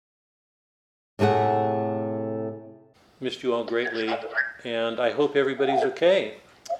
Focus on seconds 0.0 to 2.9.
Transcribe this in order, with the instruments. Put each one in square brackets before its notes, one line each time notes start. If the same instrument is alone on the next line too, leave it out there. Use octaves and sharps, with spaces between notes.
[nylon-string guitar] A2 C3 A3 G#4 F#5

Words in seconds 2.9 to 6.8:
missed you all greatly, and I hope everybody's okay.